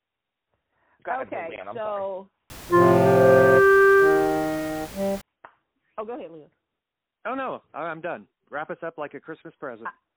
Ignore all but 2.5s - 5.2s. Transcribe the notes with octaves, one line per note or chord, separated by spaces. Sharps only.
A2 C3 F3 F4
G4
D#3
G3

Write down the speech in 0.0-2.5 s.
Go ahead, okay, Leanne, I'm so